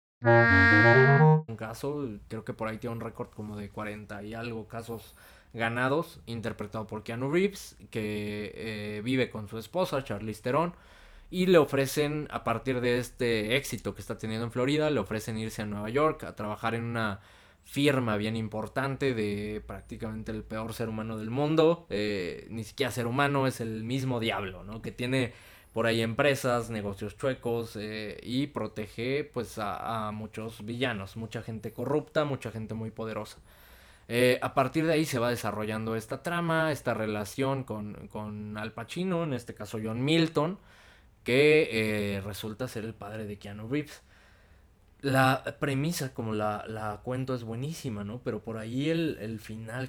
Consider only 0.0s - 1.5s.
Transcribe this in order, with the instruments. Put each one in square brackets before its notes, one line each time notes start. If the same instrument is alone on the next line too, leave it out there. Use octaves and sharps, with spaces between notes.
[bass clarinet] A#2 [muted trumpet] A#3
[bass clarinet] F#2
G#2
A#2
C3
C#3
D#3